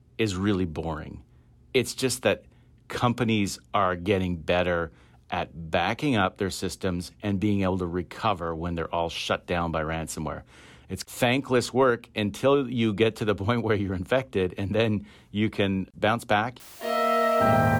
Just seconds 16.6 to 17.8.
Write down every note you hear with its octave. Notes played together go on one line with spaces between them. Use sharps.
A#3 D#5 E5
D#1 G#2 G5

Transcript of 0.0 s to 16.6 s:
is really boring. It's just that companies are getting better at backing up their systems and being able to recover when they're all shut down by ransomware. It's thankless work until you get to the point where you're infected, and then you can bounce back.